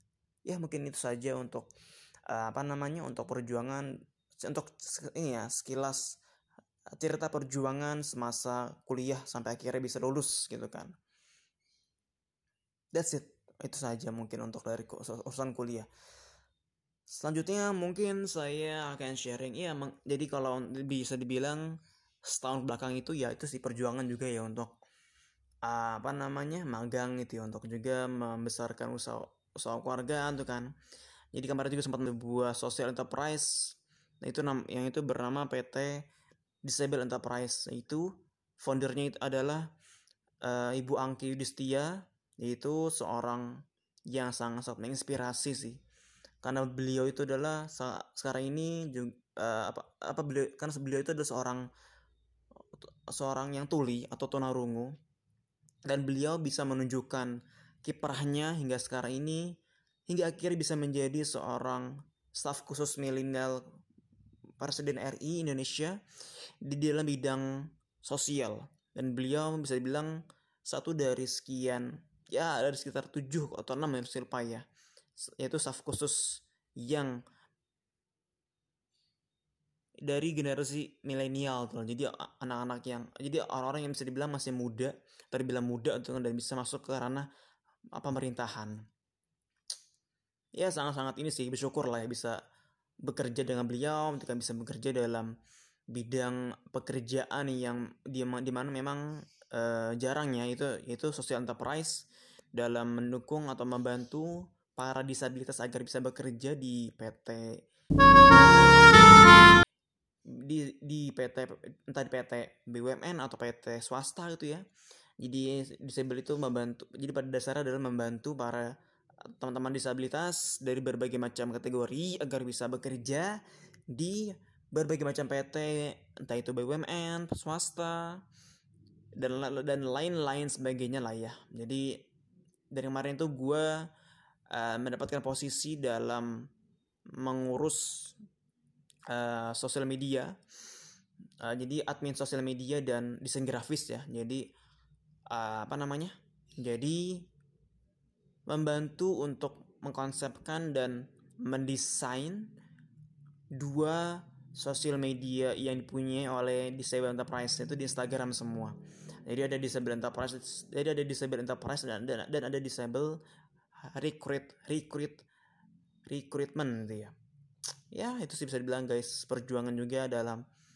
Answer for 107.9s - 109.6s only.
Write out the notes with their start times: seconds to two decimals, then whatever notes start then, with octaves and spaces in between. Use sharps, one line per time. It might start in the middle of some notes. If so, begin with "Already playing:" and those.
Already playing: G1 F2 D3
107.99 C#5
108.14 C#5
108.30 C#2 C#3 F3 C#4 A#4
108.93 A1 G2 E3 G3 A4
109.25 F4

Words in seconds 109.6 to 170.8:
di di PT entah di PT BUMN atau PT swasta gitu ya. Jadi disable itu membantu jadi pada dasarnya adalah membantu para teman-teman disabilitas dari berbagai macam kategori agar bisa bekerja di berbagai macam PT entah itu BUMN, swasta dan dan lain-lain sebagainya lah ya. Jadi dari kemarin tuh gue uh, mendapatkan posisi dalam mengurus uh, sosial media. Uh, jadi admin sosial media dan desain grafis ya. Jadi uh, apa namanya? Jadi membantu untuk mengkonsepkan dan mendesain dua sosial media yang dipunyai oleh Disable Enterprise itu di Instagram semua. Jadi ada Disable Enterprise, jadi ada Disable Enterprise dan dan, dan ada Disable Recruit Recruit Recruitment gitu ya ya itu sih bisa dibilang guys perjuangan juga dalam